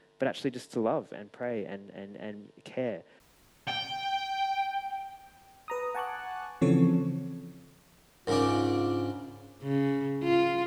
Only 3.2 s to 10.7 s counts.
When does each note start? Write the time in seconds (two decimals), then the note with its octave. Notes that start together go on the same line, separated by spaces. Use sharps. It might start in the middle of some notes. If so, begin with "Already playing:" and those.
3.67 G5
5.68 B4 A#5 D#6
5.95 F#5 G#5 A5 C#6 D6 F#6
6.61 C#3 E3 F3 C4 A4 C#5
8.27 G#2 C#3 D4 F4 A#4
9.63 C#3
10.23 F4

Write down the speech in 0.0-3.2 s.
But actually, just to love and pray and and and care